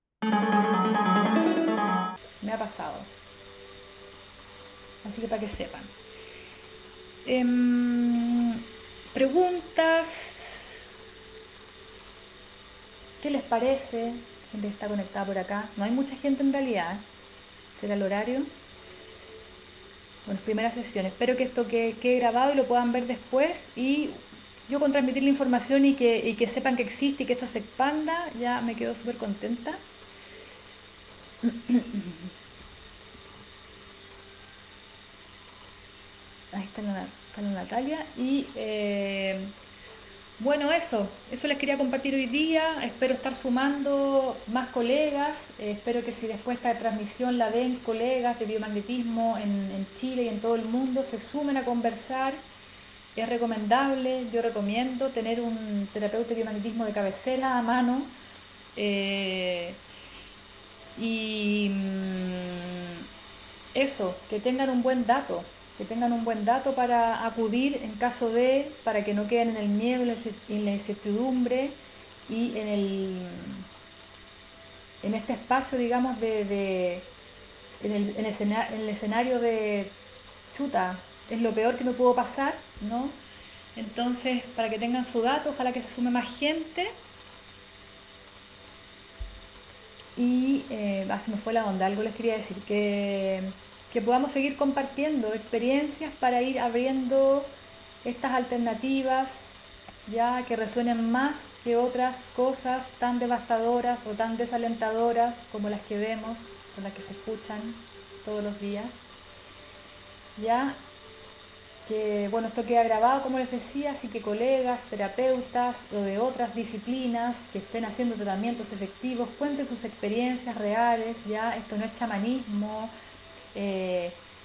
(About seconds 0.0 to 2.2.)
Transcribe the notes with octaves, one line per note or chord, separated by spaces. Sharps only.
A3
G#3
A3
G#3
A3
F#3
A3
G#3
F#3
G#3
A3
E4
F#4
E4
A3
G#3
F#3